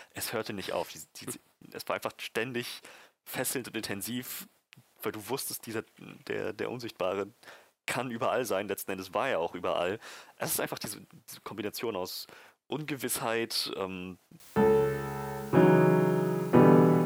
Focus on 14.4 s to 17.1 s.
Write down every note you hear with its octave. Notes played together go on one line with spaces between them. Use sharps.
C#2 A4
C#3 E3 F#3 D#4
B2 D3 E3 G3 B3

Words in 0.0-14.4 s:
Es hörte nicht auf. Die, die, es war einfach ständig fesselnd und intensiv, weil du wusstest, dieser, der, der Unsichtbare kann überall sein. Letzten Endes war er auch überall. Es ist einfach diese, diese Kombination aus Ungewissheit, ähm,